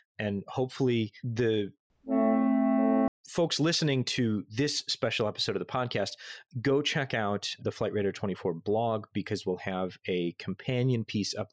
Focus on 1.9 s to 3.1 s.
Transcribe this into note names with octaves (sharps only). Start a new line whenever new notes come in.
A2 A3 C4
A2